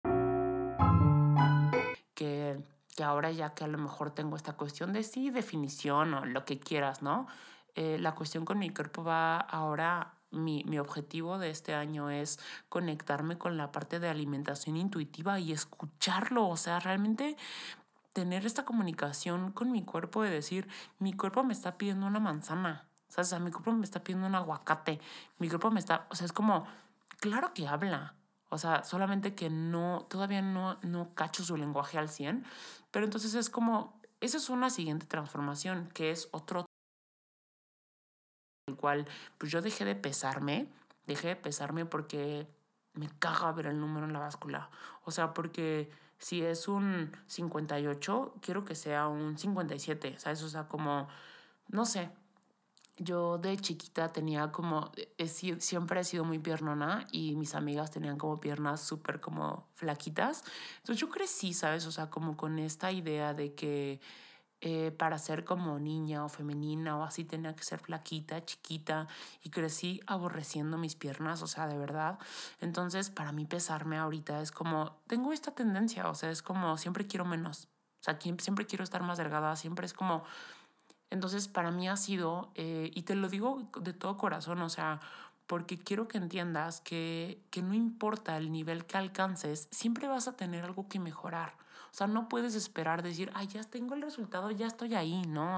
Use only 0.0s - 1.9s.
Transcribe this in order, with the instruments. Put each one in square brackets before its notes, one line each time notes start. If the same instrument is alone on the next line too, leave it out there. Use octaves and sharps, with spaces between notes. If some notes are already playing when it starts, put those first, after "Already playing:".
[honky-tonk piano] B1 [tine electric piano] C#4 F#4
[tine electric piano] F2 G#2 E3 [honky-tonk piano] G#5 C6 E6
[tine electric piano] D3 D4
[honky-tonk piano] G#5 B5 F#6
A4 B4 C#7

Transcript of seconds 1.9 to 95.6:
que, que ahora ya que a lo mejor tengo esta cuestión de sí, definición o lo que quieras, ¿no? Eh, la cuestión con mi cuerpo va ahora mi, mi, objetivo de este año es conectarme con la parte de alimentación intuitiva y escucharlo. O sea, realmente tener esta comunicación con mi cuerpo de decir, mi cuerpo me está pidiendo una manzana, o sea, mi cuerpo me está pidiendo un aguacate, mi cuerpo me está, o sea, es como, claro que habla, o sea, solamente que no, todavía no, no cacho su lenguaje al 100, pero entonces es como, esa es una siguiente transformación, que es otro el cual pues yo dejé de pesarme, dejé de pesarme porque me caga ver el número en la báscula. O sea, porque si es un 58, quiero que sea un 57, ¿sabes? O sea, como, no sé. Yo de chiquita tenía como, siempre he sido muy piernona y mis amigas tenían como piernas súper como flaquitas. Entonces yo crecí, ¿sabes? O sea, como con esta idea de que eh, para ser como niña o femenina o así tenía que ser flaquita, chiquita y crecí aborreciendo mis piernas, o sea, de verdad. Entonces, para mí pesarme ahorita es como, tengo esta tendencia, o sea, es como siempre quiero menos, o sea, siempre quiero estar más delgada, siempre es como... Entonces, para mí ha sido, eh, y te lo digo de todo corazón, o sea, porque quiero que entiendas que, que no importa el nivel que alcances, siempre vas a tener algo que mejorar. O sea, no puedes esperar decir, ay, ya tengo el resultado, ya estoy ahí, ¿no?